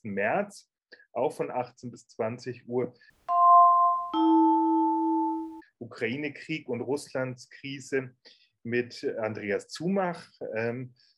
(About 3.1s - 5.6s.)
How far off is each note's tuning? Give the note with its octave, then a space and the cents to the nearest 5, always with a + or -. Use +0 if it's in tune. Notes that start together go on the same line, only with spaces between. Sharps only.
F5 +0 C6 +0
E4 -30 A5 +0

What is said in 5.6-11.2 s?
Ukraine-Krieg und Russlands Krise mit Andreas Zumach. Ähm,